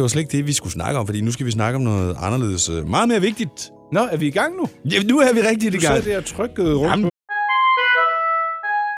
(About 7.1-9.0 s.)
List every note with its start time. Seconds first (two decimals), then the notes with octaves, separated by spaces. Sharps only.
7.30 G#5
7.49 C6
7.77 B4
7.97 E5
8.63 G#5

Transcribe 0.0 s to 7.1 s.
Det var slet ikke det, vi skulle snakke om, fordi nu skal vi snakke om noget anderledes. øh, Meget mere vigtigt. Nå, er vi i gang nu? Ja, nu er vi rigtig i Du gang. sidder der og trykkede rundt Jamen, på.